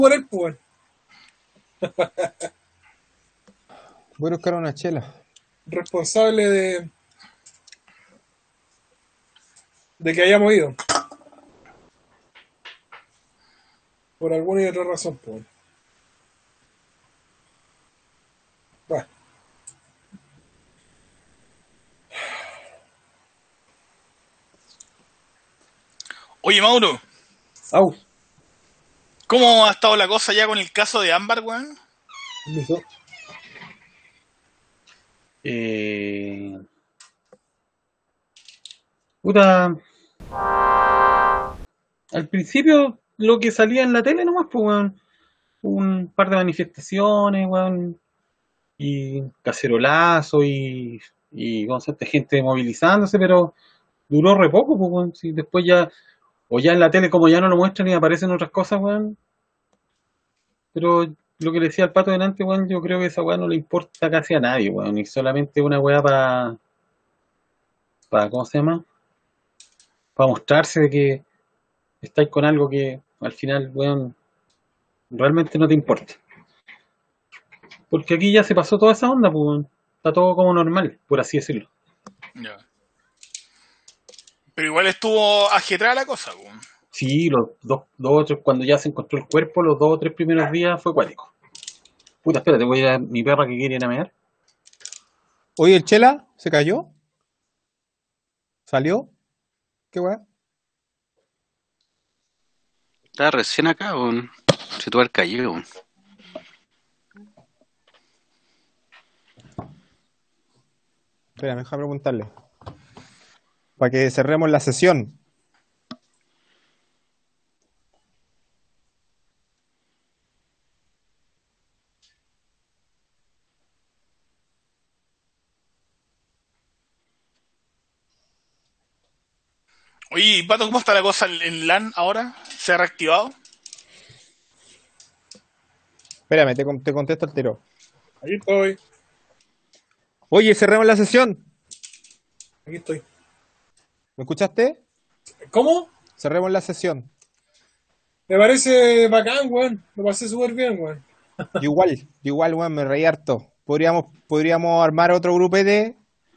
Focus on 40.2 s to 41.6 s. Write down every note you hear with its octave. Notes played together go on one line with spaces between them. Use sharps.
G3 G#3 A#3 C4 G4 C5